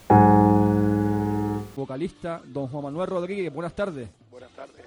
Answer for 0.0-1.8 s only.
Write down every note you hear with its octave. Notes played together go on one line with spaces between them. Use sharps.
B1 G#2 F#5 G#5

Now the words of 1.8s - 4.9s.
vocalista, don Juan Manuel Rodríguez. Buenas tardes. Buenas tardes,